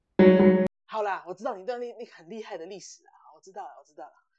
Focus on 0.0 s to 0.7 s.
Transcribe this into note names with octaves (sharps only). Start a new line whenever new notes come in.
F#3
F#3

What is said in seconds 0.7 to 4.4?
好啦，我知道你段历那很厉害的历史啊，我知道了，我知道了。